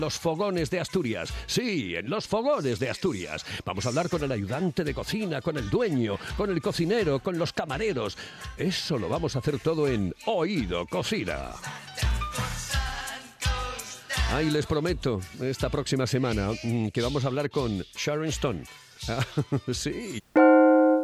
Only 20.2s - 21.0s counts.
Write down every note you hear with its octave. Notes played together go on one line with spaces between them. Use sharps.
D#4 C5 F#5 F6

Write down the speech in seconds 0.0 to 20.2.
los fogones de Asturias. Sí, en los fogones de Asturias. Vamos a hablar con el ayudante de cocina, con el dueño, con el cocinero, con los camareros. Eso lo vamos a hacer todo en Oído Cocina. Ay, les prometo esta próxima semana mm, que vamos a hablar con Sharon Stone. Sí,